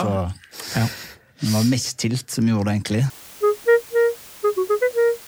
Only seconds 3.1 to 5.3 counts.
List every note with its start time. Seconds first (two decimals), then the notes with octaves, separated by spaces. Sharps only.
3.42 G#4
3.67 A#4
3.93 A#4
4.44 G#4
4.57 F#4
4.70 G#4
4.82 B4
4.95 A#4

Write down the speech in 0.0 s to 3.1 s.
Så det var mest tilt som gjorde det, egentlig.